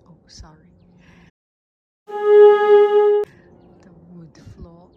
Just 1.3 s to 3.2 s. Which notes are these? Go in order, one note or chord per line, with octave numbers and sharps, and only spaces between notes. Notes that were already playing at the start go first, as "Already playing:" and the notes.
G#4